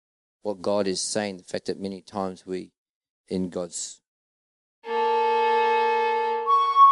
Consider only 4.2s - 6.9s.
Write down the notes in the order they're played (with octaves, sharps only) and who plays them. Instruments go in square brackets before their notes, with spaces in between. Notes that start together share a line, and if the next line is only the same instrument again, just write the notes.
[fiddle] A#3 A4
[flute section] C#6